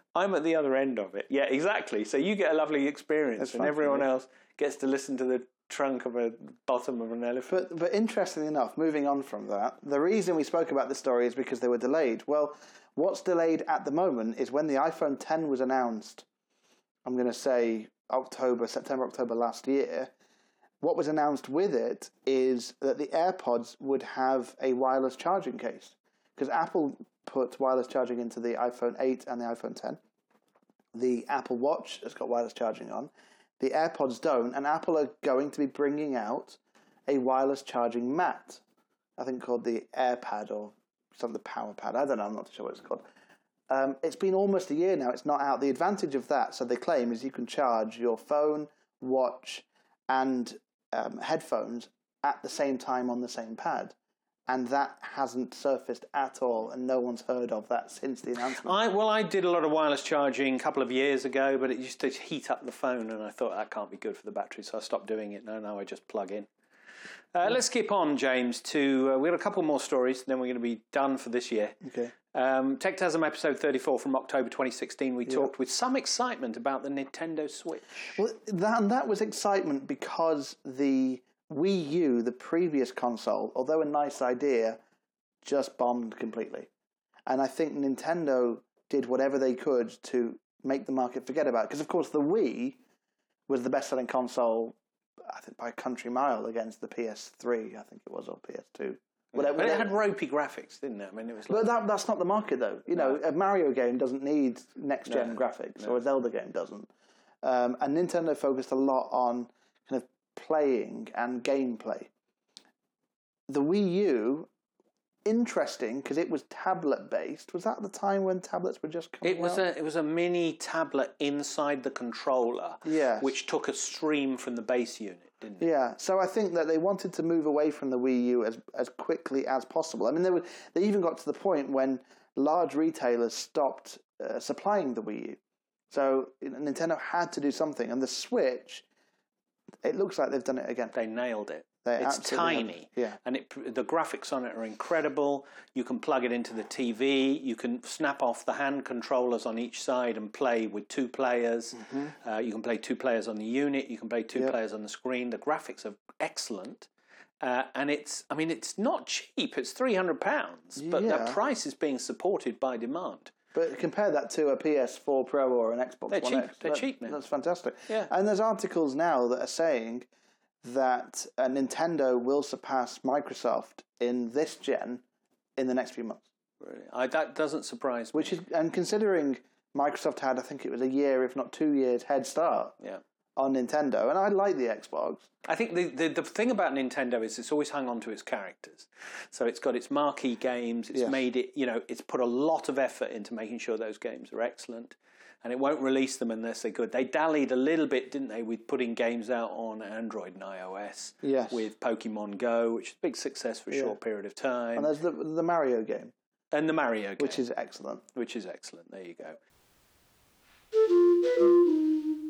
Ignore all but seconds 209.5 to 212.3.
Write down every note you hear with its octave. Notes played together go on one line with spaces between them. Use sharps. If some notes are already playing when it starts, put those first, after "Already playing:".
A4
F4
B4
F4
D#4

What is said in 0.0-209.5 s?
I'm at the other end of it. Yeah, exactly. So you get a lovely experience, That's and everyone else gets to listen to the trunk of a bottom of an elephant. But but interestingly enough, moving on from that, the reason we spoke about this story is because they were delayed. Well, what's delayed at the moment is when the iPhone 10 was announced. I'm going to say October, September, October last year. What was announced with it is that the AirPods would have a wireless charging case because Apple put wireless charging into the iPhone 8 and the iPhone 10. The Apple Watch has got wireless charging on. The AirPods don't, and Apple are going to be bringing out a wireless charging mat. I think called the AirPad or something, the PowerPad. I don't know. I'm not sure what it's called. Um, it's been almost a year now. It's not out. The advantage of that, so they claim, is you can charge your phone, watch, and um, headphones at the same time on the same pad. And that hasn't surfaced at all, and no one's heard of that since the announcement. I well, I did a lot of wireless charging a couple of years ago, but it used to heat up the phone, and I thought that can't be good for the battery, so I stopped doing it. No, now I just plug in. Uh, let's skip on, James. To uh, we got a couple more stories, then we're going to be done for this year. Okay. Um, TechTasm episode 34 from October 2016, we talked with some excitement about the Nintendo Switch. Well, that, and that was excitement because the Wii U, the previous console, although a nice idea, just bombed completely. And I think Nintendo did whatever they could to make the market forget about it. Because, of course, the Wii was the best selling console, I think, by country mile against the PS3, I think it was, or PS2. Whatever, But it whatever- had ropey graphics, didn't it? I mean, it was like, but that, that's not the market, though. You know, a Mario game doesn't need next gen No, graphics, or a Zelda game doesn't. Um, and Nintendo focused a lot on kind of playing and gameplay. The Wii U, interesting because it was tablet based. Was that the time when tablets were just coming it was out? a it was a mini tablet inside the controller, Yes. which took a stream from the base unit, didn't it? Yeah, so I think that they wanted to move away from the Wii U as as quickly as possible. I mean, they were, they even got to the point when large retailers stopped uh, supplying the Wii U. So you know, Nintendo had to do something, and the Switch. It looks like they've done it again. They nailed it. They it's tiny, Yeah. and it, the graphics on it are incredible. You can plug it into the TV. You can snap off the hand controllers on each side and play with two players. Uh, you can play two players on the unit. You can play two Mm-hmm. Yep. players on the screen. The graphics are excellent. Uh, and it's, I mean, it's not cheap. It's three hundred pounds, but Yeah. the price is being supported by demand. But compare that to a PS4 Pro or an Xbox They're One cheap. X. They're That- cheap now. That's fantastic. Yeah. And there's articles now that are saying that uh, Nintendo will surpass Microsoft in this gen in the next few months. Really, I, that doesn't surprise me. Which is, and considering Microsoft had, I think it was a year, if not two years, head start yeah. On Nintendo, and I like the Xbox. I think the, the the thing about Nintendo is it's always hung on to its characters. So it's got its marquee games. It's Yes. made it, you know, it's put a lot of effort into making sure those games are excellent, and it won't release them unless they're good. They dallied a little bit, didn't they, with putting games out on Android and iOS. Yes. With Pokemon Go, which is a big success for a short period of time, And there's the the Mario game, and the Mario game, which is excellent. which is excellent. There you go.